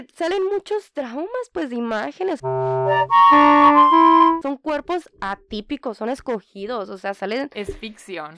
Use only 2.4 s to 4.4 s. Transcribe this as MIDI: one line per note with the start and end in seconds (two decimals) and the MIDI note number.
2.43 3.08 48
2.87 3.02 74
2.87 3.02 82
3.10 3.69 82
3.10 3.69 85
3.32 3.85 62
3.74 4.28 84
3.92 4.36 64